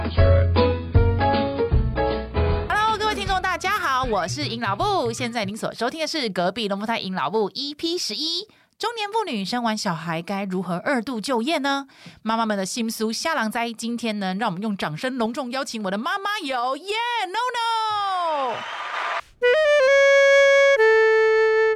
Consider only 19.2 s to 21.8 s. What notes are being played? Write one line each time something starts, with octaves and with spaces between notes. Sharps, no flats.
B4
D#5
D5
C5
C#5
A4